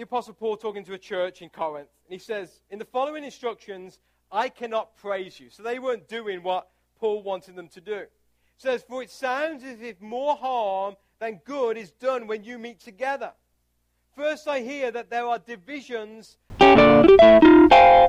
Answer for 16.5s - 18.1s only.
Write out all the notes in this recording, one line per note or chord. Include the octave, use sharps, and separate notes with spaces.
C#4 G4
A#2 D3 D5
E4 G4
A2 E5
D#4 F4
C5 F5 G5 G#5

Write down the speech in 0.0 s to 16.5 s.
Apostle Paul talking to a church in Corinth, and he says, In the following instructions, I cannot praise you. So they weren't doing what Paul wanted them to do. It says, For it sounds as if more harm than good is done when you meet together. First, I hear that there are divisions